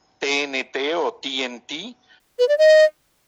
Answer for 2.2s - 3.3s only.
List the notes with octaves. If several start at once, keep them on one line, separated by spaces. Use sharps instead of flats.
B4
D5
D#5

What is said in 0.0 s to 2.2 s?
TNT o TNT,